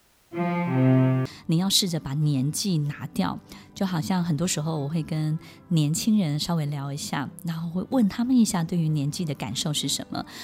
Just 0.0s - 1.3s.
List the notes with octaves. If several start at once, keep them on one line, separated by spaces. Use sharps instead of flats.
F3
C3